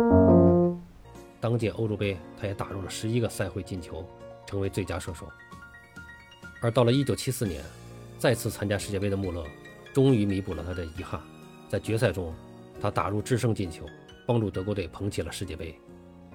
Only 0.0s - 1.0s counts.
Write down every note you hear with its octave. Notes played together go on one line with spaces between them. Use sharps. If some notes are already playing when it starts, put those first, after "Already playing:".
Already playing: A#3
F#2
F3